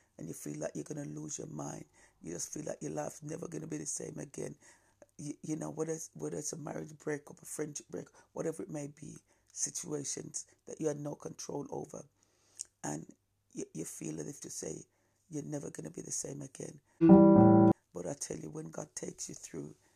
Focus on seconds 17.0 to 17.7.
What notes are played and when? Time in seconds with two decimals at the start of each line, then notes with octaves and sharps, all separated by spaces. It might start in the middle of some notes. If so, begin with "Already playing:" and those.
Already playing: E3
17.09 G3
17.36 A2